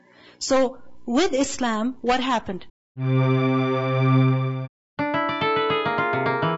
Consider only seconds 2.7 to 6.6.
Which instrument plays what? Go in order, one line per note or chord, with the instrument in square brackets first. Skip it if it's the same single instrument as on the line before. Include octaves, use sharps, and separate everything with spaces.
[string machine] C3 D6
[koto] D4
E4
D5
A4
B4
G#4
A#3
F4
C3
A#3
E3